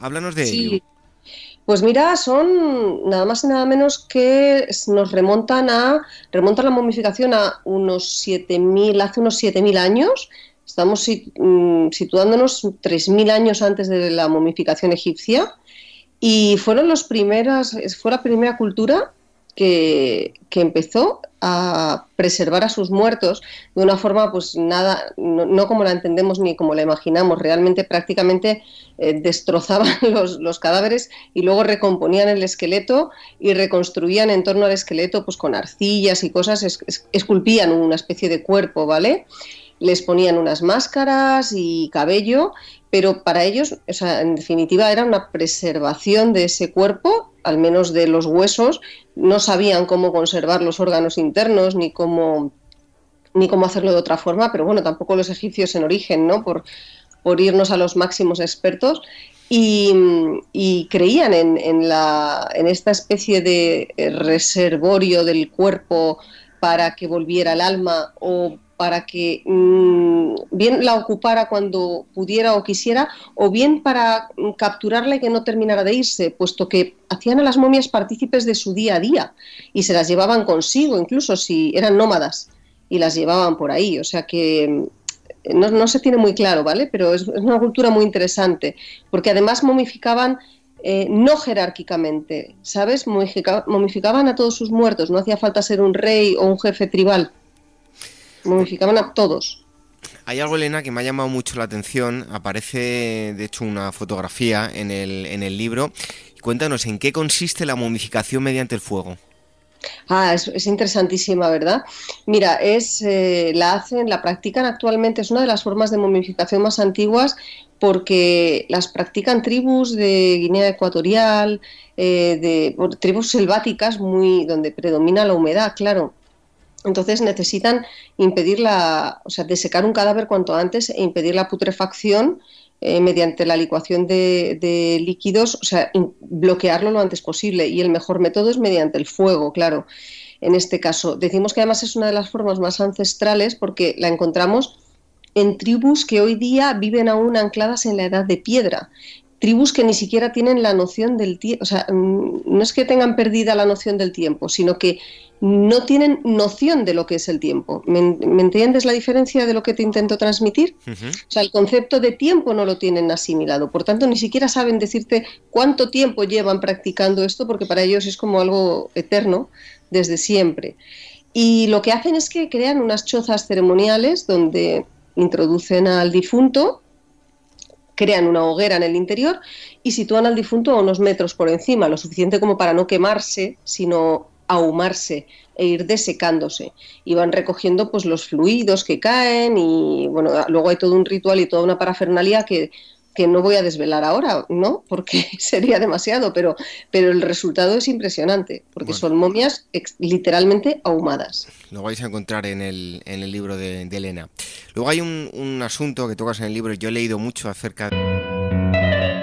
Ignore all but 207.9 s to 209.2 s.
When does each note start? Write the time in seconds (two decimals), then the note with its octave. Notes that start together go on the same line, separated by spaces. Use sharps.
207.91 F#2 B4
208.21 F#2
208.51 F#2
208.74 E5
208.81 F#2 D#5
208.92 D5
209.02 C#5